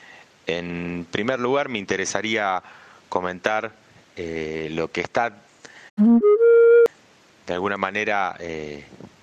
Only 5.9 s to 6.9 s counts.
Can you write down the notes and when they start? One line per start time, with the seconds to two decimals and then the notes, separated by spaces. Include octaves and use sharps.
5.98 G#3
6.05 A#3
6.22 G#4
6.38 A#4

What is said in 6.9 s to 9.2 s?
de alguna manera eh,